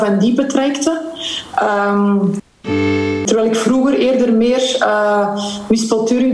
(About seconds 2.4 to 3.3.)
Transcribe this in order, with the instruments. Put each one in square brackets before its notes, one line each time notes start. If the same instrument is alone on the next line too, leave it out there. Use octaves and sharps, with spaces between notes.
[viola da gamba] G2 A4